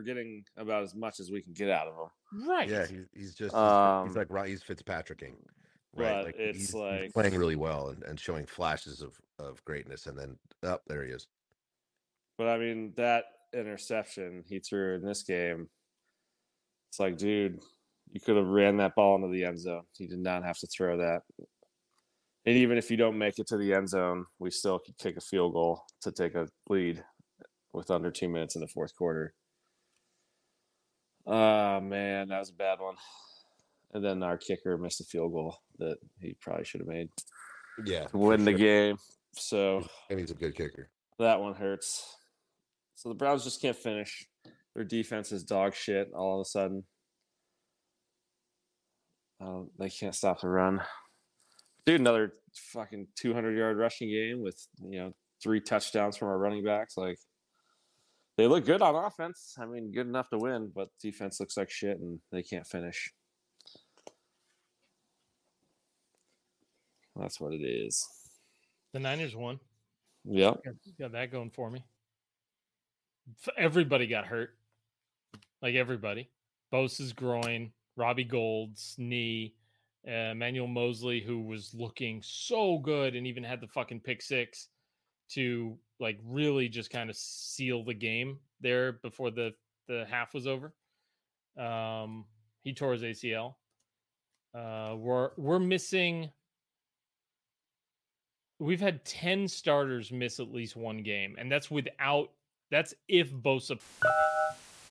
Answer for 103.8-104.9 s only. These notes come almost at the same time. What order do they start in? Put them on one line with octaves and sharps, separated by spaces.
F#6 D#5 E6 G5